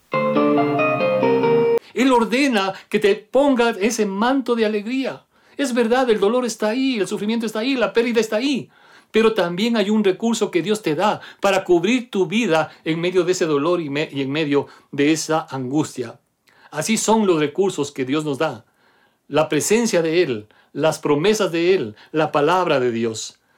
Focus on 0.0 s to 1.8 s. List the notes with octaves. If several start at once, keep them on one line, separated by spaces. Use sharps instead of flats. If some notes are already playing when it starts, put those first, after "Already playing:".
D2 C5
D3 D5
C3 F5
C3 D#5
C2 C5
C3 A#4
D#2 A#4